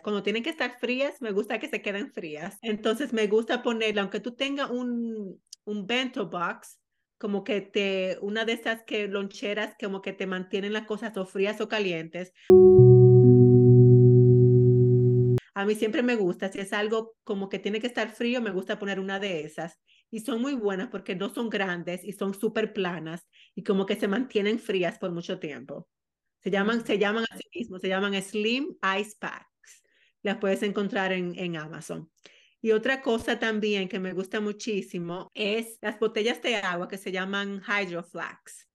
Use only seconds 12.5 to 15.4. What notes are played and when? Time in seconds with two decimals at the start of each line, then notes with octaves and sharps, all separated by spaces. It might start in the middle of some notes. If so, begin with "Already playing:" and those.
Already playing: G3 F#4
12.78 B2
13.24 B3
13.68 B2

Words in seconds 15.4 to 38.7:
A mí siempre me gusta, si es algo como que tiene que estar frío, me gusta poner una de esas. y son muy buenas porque no son grandes y son súper planas y como que se mantienen frías por mucho tiempo. Se llaman, se llaman así mismo, se llaman Slim Ice Packs. Las puedes encontrar en, en Amazon. Y otra cosa también que me gusta muchísimo es las botellas de agua que se llaman Hydroflax.